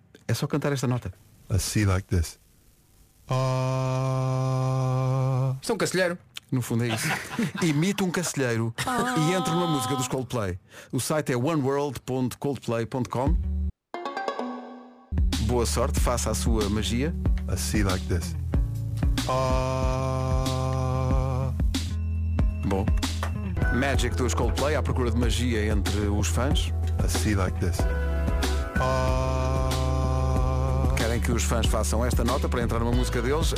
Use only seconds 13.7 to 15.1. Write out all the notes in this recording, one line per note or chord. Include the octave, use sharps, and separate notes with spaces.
F4
C#4
G4
C#5
B3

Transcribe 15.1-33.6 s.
Boa sorte, faça a sua magia. A sea like this. Ah. Magic dos Coldplay à procura de magia entre os fãs. A sea like this. Ah. Querem que os fãs façam esta nota para entrar numa música deles.